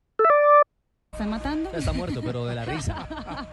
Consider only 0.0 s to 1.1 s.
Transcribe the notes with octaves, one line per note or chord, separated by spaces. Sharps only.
A4
E5
D5